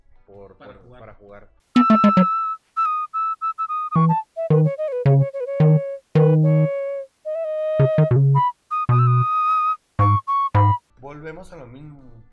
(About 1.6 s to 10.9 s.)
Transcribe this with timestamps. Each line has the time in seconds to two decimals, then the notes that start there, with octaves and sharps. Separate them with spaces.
1.75 B3 E6
1.90 A3
2.04 G#3
2.17 F#3
2.77 E6
2.85 D#6
3.13 E6
3.41 E6
3.58 E6
3.68 D#6
3.91 D#6
3.95 E3 C#6
4.09 A5
4.36 E5
4.50 D#3 B4
4.64 C#5
4.78 D#5
4.88 C#5
4.92 B4
5.05 C#3 C#5
5.19 C#5
5.33 C#5
5.40 B4
5.46 C#5
5.60 D#3
6.15 D#3 B4
6.43 C#5
7.25 D#5
7.35 E5
7.44 D#5
7.79 C#3
7.98 D#3
8.11 B2
8.16 C#3
8.35 B5
8.71 D#6
8.89 B2 D#6
8.99 E6
9.07 D#6
9.99 G#2 C#6
10.27 C#6
10.55 G#2 B5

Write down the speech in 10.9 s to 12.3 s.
Volvemos a lo mismo.